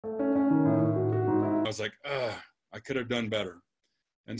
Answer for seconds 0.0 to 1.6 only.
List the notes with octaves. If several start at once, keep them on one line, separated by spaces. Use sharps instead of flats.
A3
C#4
C#4
D#3
A2
A2
F#4
F#4
G#2
E4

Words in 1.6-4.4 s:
was like, ah, I could have done better. And